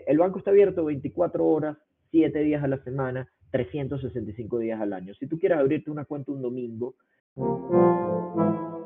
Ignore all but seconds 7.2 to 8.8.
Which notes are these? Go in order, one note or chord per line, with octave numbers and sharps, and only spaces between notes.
C#2 C3 F3 A#3
C2 A#2 F3 G3 B3 F4
G#2 F3 A3
G#2 E3 F3 G#3 B3 E4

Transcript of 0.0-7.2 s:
El banco está abierto 24 horas, 7 días a la semana, 365 días al año. Si tú quieres abrirte una cuenta un domingo,